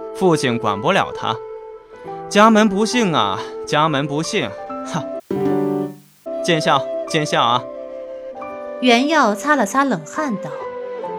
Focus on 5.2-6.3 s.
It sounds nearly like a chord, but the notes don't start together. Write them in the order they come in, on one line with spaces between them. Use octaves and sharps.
G3 D3 G4 D4 F#3